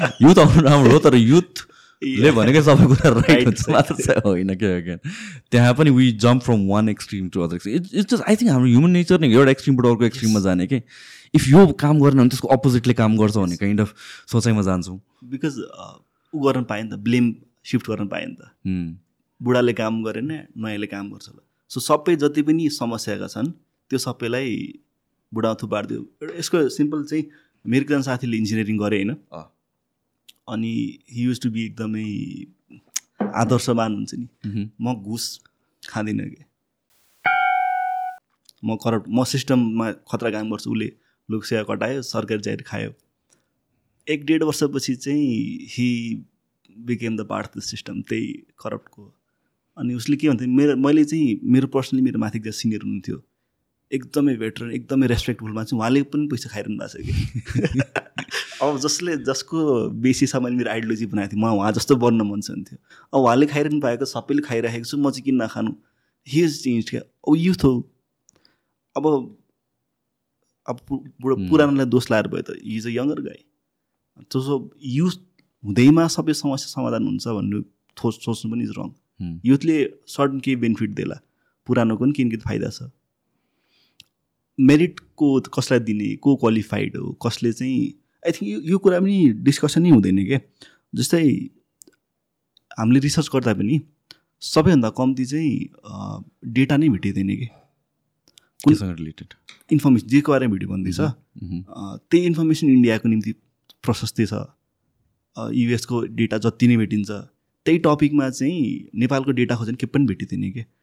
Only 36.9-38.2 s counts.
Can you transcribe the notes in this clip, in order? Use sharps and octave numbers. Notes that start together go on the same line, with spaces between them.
F#5 G5 F6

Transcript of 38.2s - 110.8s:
म करप्ट म सिस्टममा खतरा काम गर्छु उसले लोकसेवा कटायो सरकारी जागिर खायो। एक डेढ वर्षपछि चाहिँ he became the part of the system त्यही करप्टको। अनि उसले के भन्थ्यो मेरो मैले चाहिँ मेरो पर्सनली मेरो माथि एकजना सिनियर हुनुहुन्थ्यो। एकदमै बेटर एकदमै रेस्पेक्टफुलमा चाहिँ उहाँले पनि पैसा खाइरहनु भएको छ कि? अब जसले जसको बेसिसमा मैले मेरो आइडियोलोजी बनाएको थिएँ म उहाँ जस्तो बन्न मन छ थियो। अब उहाँले खाइरहनु पाएको सबैले खाइराखेको छु म चाहिँ किन नखानु? हि इज चेन्ज क्या? अब युथ हो। अब अब बुढो. पुरानोलाई दोष लाएर भयो त। इज अ यङ्गर गाई जसो युथ हुँदैमा सबै समस्या समाधान हुन्छ भन्ने थोच सोच्नु पनि इज रङ. युथले सर्टन केही बेनिफिट देला। पुरानोको पनि किन किन फाइदा छ। मेरिटको कसलाई दिने को क्वालिफाइड हो कसले चाहिँ आई थिङ्क यो यो कुरा पनि डिस्कसनै हुँदैन क्या जस्तै हामीले रिसर्च गर्दा पनि सबैभन्दा कम्ती चाहिँ डेटा नै भेटिँदैन कि? कुन- केसँग रिलेटेड इन्फर्मेसन जेको बारेमा भिडियो भन्दैछ त्यही इन्फर्मेसन इन्डियाको निम्ति प्रशस्तै छ। युएसको डेटा जति नै भेटिन्छ त्यही टपिकमा चाहिँ नेपालको डेटा खोजेर के पनि भेटिँदैन कि?